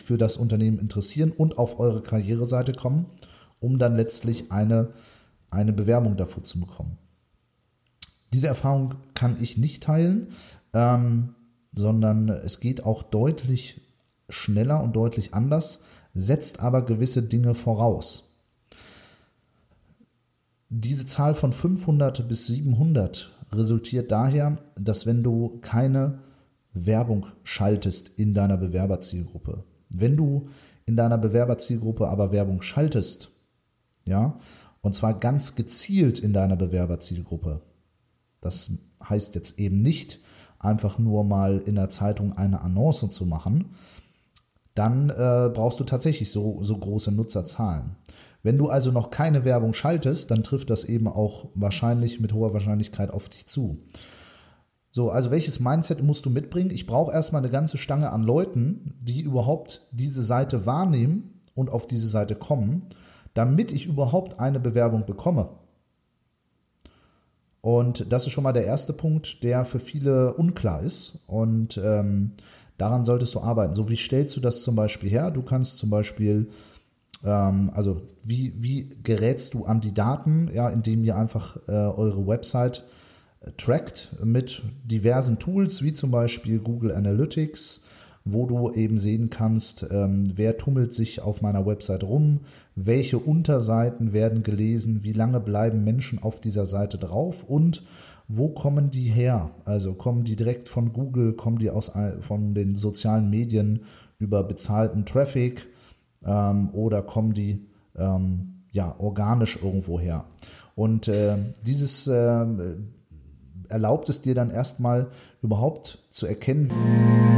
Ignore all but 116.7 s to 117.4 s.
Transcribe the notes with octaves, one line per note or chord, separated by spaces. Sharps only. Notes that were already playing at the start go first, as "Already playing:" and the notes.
Already playing: A#2 F3 G#3